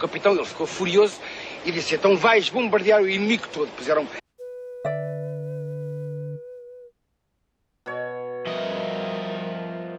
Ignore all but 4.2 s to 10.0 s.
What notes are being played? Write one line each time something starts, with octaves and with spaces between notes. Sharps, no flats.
B4
D3 D5 E5
B2 C#5
F3 G3 A#4 D#5 E5